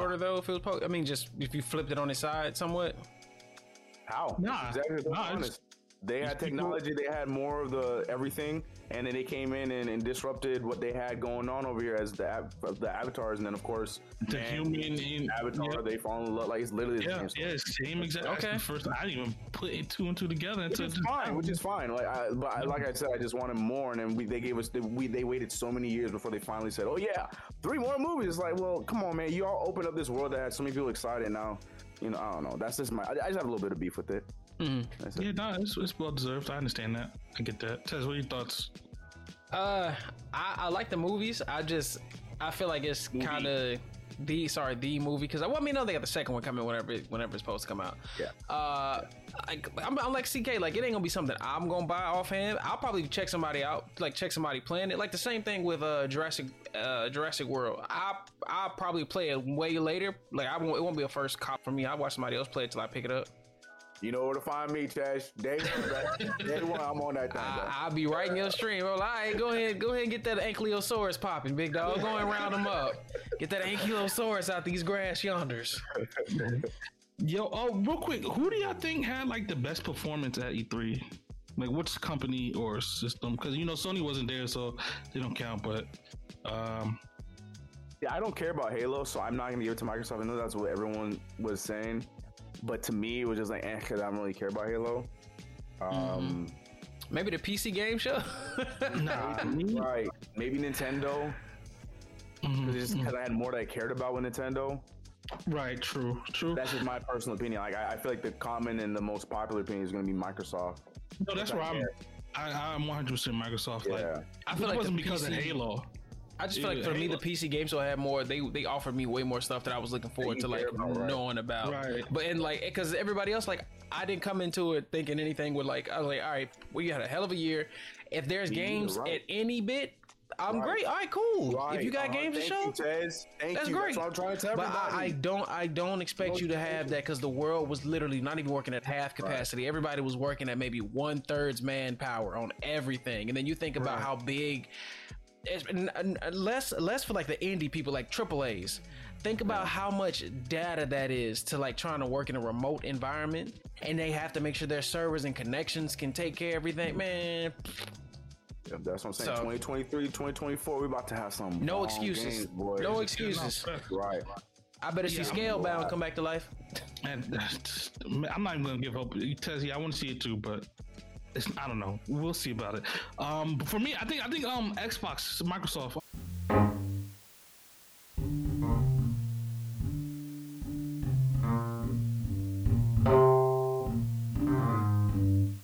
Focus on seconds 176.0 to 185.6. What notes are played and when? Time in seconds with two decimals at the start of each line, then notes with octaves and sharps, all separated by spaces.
176.14 F2
176.50 G#2
176.55 G2
178.18 D3
178.45 D3
178.62 A#2
178.72 C3
178.98 A#2
179.80 D3
180.62 D3
181.02 C3
181.34 C3
181.43 A#2
181.83 A#2
182.24 G2
182.66 A#2
182.96 A#2
183.06 C3
183.86 A#2
184.35 D3
184.47 C3
184.58 A#2
184.68 G#2
185.09 G2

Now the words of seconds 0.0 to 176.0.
order though? If it was, po- I mean, just if you flipped it on its side somewhat. How? Nah, exactly. nah, Nah, it's- they had technology. They had more of the everything, and then they came in and, and disrupted what they had going on over here as the av- the avatars, and then of course the man, human in avatar. Yeah, They fall in love. Like it's literally the yeah, same story. yeah, same exact. Okay. Okay. First, I didn't even put it two and two together Which is just fine, which is fine. Like, I, but I, like I said, I just wanted more, and then we, they gave us. The, we they waited so many years before they finally said, "Oh yeah, three more movies." It's like, well, come on, man, you all opened up this world that had so many people excited. Now, you know, I don't know. That's just my. I, I just have a little bit of beef with it. That's it. Yeah, no, it's, it's well deserved. I understand that. I get that. Tez, what are your thoughts? Uh, I, I like the movies. I just I feel like it's kind of the sorry the movie because I want me to know they got the second one coming whenever it- whenever it's supposed to come out. Yeah. Uh, I, I'm, I'm like CK. Like it ain't gonna be something I'm gonna buy offhand. I'll probably check somebody out, like check somebody playing it. Like the same thing with uh Jurassic uh Jurassic World. I I'll probably play it way later. Like I won't. It won't be a first cop for me. I will watch somebody else play it till I pick it up. You know where to find me, Tash. Day one, bro. Day one, I'm on that thing. I, I'll be right in your stream. Well, all right, go ahead, go ahead and get that ankylosaurus popping, big dog. Go and round them up. Get that ankylosaurus out these grass yonders. Yo, oh, real quick, who do y'all think had like the best performance at E3? Like, which company or system? Because you know Sony wasn't there, so they don't count. But um, Yeah, I don't care about Halo, so I'm not gonna give it to Microsoft. I know that's what everyone was saying, but to me, it was just like, eh, because I don't really care about Halo. Um, Maybe the PC game show. nah, right? Maybe Nintendo. Mhm, just because I had more that I cared about with Nintendo. right, true, true. That's just my personal opinion. Like, I, I feel like the common and the most popular opinion is going to be Microsoft. No, that's where I'm. I, I'm 100 percent Microsoft. Yeah. I I feel feel like it wasn't the because of Halo. I just feel like for me, the PC games will have more. They they offered me way more stuff that I was looking forward to, like about, right. knowing about. Right. But and like, because everybody else, like, I didn't come into it thinking anything would like. I was like, all right, we had a hell of a year. If there's games right. at any bit, I'm Right. great. All right, cool. Right. If you got Uh, games to show, Tez. Thank that's you. great. That's what I'm trying to tell but everybody. I, I don't, I don't expect you to have that because the world was literally not even working at half capacity. Everybody was working at maybe one third's manpower on everything, and then you think about how big. It's- n- n- less less for like the indie people like triple A's. Think about how much data that is to like trying to work in a remote environment and they have to make sure their servers and connections can take care of everything. Man, Yeah, that's what I'm saying. So- 2023, 2024, we're about to have some no excuses. games, boys. no excuses. Right. I better see Yeah, I'm Scalebound come back to life. And I'm not even gonna give up. Tezzy, I want to see it too, but it's, I don't know. We'll see about it. Um, for me, I think I think um Xbox, Microsoft.